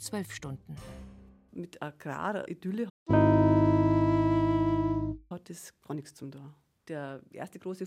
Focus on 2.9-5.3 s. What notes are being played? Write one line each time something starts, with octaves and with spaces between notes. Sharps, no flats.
G#1 D#4 E4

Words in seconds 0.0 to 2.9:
12 Stunden. Mit Agraridylle